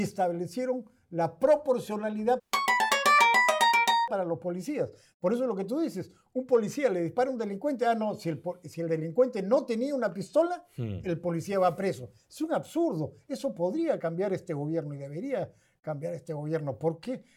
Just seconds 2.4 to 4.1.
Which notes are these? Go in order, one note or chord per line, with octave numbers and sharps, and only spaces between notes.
C#6
B5
A5
C#5
D5
A#4
B5
D#5
A#5
A#4
A#5